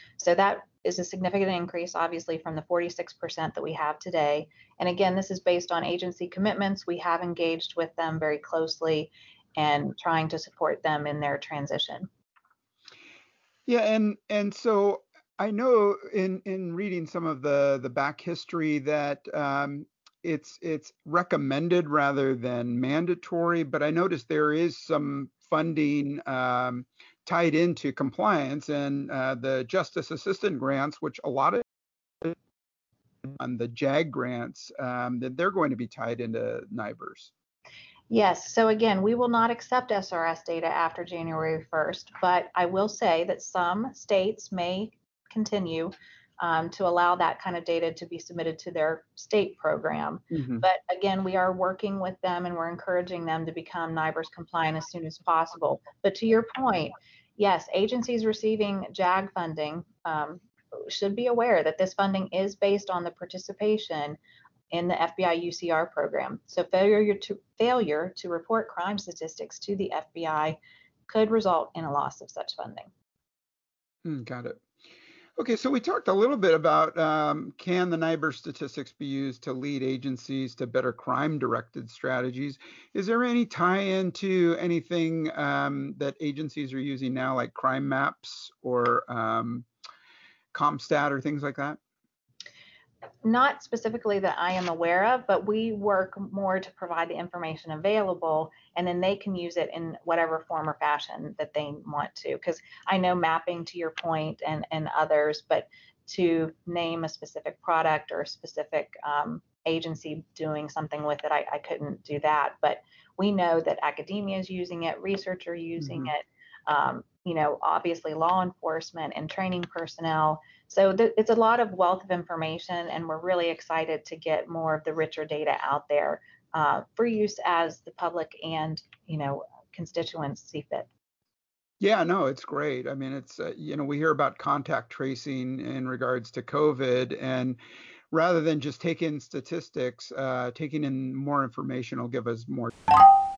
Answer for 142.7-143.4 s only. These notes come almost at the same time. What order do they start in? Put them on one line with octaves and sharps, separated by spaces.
A5 F#5 C6 D#6 G5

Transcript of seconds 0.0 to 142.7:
So, that is a significant increase, obviously, from the 46% that we have today. And again, this is based on agency commitments. We have engaged with them very closely and trying to support them in their transition. Yeah, and and so I know in in reading some of the the back history that um, it's it's recommended rather than mandatory, but I noticed there is some funding um, tied into compliance and uh, the justice assistance grants, which a lot of on the JAG grants um, that they're going to be tied into NIBRS. Yes. So again, we will not accept SRS data after January 1st, but I will say that some states may continue um, to allow that kind of data to be submitted to their state program. Mm-hmm. But again, we are working with them and we're encouraging them to become NIBRS compliant as soon as possible. But to your point, yes, agencies receiving JAG funding um, should be aware that this funding is based on the participation in the FBI UCR program. So failure to failure to report crime statistics to the FBI could result in a loss of such funding. Mm, got it. Okay, so we talked a little bit about um, can the NIBR statistics be used to lead agencies to better crime-directed strategies? Is there any tie-in to anything um, that agencies are using now, like crime maps or um, CompStat or things like that? Not specifically that I am aware of, but we work more to provide the information available and then they can use it in whatever form or fashion that they want to. Because I know mapping to your point and, and others, but to name a specific product or a specific um, agency doing something with it, I, I couldn't do that. But we know that academia is using it, research are using mm-hmm. it. Um, you know, obviously law enforcement and training personnel. So th- it's a lot of wealth of information, and we're really excited to get more of the richer data out there uh, for use as the public and you know constituents see fit. Yeah, no, it's great. I mean, it's uh, you know we hear about contact tracing in regards to COVID, and rather than just take in statistics, uh, taking in more information will give us more